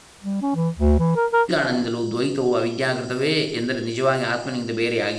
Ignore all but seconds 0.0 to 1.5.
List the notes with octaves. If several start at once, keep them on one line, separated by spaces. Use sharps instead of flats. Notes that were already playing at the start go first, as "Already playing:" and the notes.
G3
C#4
E3
D2
E3
A#4
A#4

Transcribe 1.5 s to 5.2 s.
ಕಾರಣದಿಂದಲೂ ದ್ವೈತವು ಅವಿದ್ಯಾಕೃತವೇ ಎಂದರೆ ನಿಜವಾಗಿ ಆತ್ಮನಿಂದ ಬೇರೆಯಾಗಿ